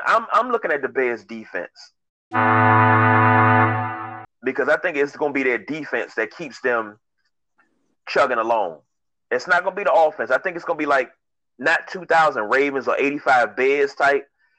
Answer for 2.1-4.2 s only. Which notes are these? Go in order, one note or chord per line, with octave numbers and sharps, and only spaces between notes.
A2 B3